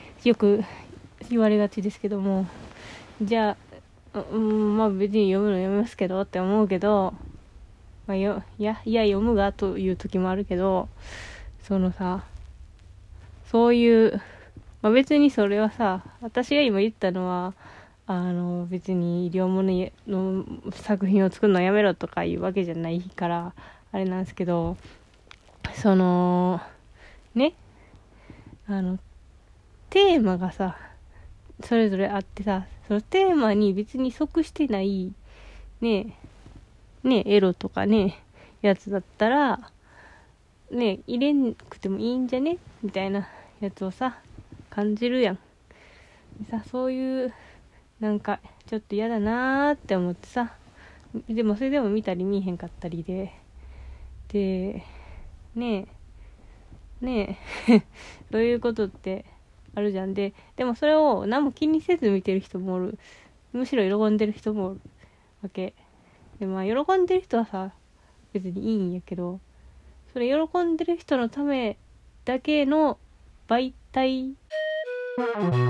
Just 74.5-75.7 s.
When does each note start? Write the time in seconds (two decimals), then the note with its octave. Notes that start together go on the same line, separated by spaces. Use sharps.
74.51 D#5
74.85 B4
75.18 B3 A#4
75.26 A#3
75.35 G#3
75.40 F#4
75.43 F3
75.51 B2 F#4